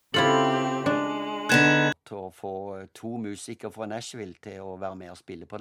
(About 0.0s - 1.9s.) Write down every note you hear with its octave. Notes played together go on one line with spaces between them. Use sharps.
C#3 C4 E4 F4 G4 A4 F#7
G#3 D4
D3 B3 D#4 F#6 G#6 E7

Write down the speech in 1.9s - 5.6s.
til å få to musikere fra Nashville til å være med og spille på